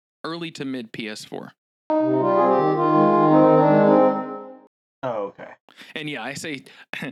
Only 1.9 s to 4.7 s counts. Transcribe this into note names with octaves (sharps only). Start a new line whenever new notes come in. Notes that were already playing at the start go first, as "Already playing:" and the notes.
Already playing: D#4
C3
G3 F4
C4 G#4
G4
D#3
D#3 F4
G#3
D#3
C4 D#4
D#3
D4
G#3
C4 D#4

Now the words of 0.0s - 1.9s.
early to mid PS4.